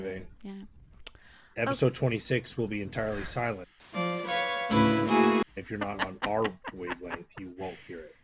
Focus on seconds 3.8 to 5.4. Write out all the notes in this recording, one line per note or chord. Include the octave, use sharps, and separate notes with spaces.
F3 D5
B4 C#5 F5 C#6
D2 A2 C#3 E4 B4 F#6
A3 A#3 E4 F#4 G#4 G#5